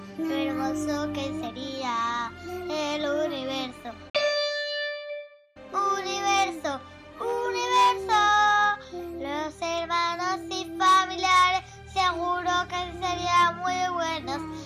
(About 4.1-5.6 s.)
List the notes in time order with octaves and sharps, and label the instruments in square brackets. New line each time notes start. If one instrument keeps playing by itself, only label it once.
[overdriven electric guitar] D5